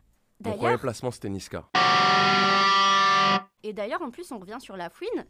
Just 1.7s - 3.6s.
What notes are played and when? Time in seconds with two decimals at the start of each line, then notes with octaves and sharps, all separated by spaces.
1.75 G3 F#4